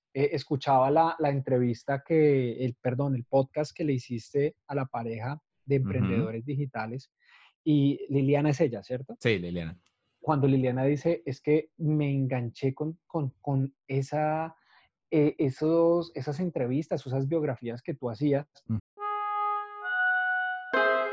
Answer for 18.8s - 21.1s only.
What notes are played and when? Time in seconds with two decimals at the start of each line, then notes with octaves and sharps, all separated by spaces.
19.00 G#4
19.84 F#5
20.73 G#4 C5 E5